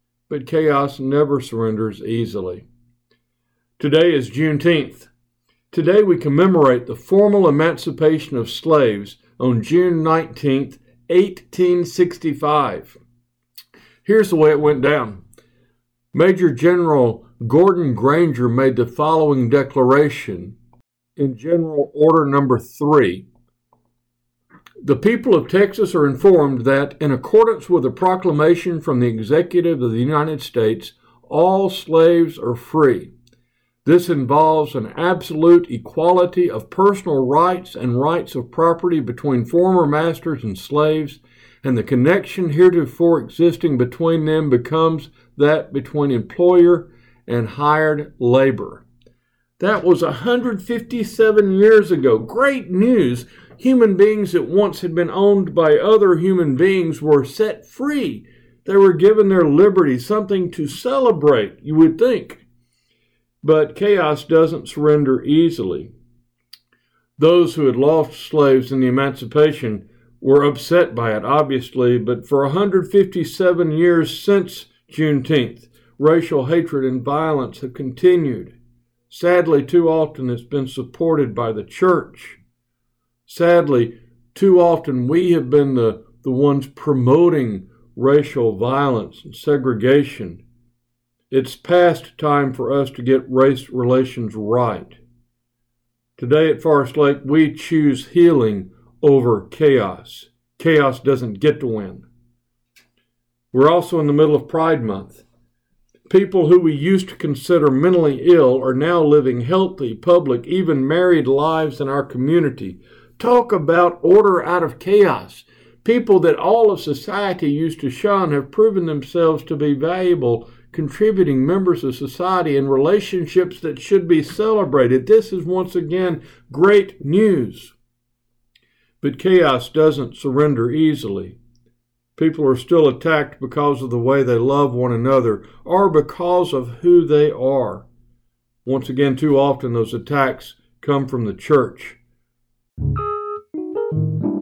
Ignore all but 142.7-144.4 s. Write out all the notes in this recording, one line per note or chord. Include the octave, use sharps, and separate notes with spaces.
D2 G#2 C#3
G#4 D#6 E6
D#4 F#4
G#4 A#4
A2 D#3
G3 G#3 A#3 D4 E4 F#4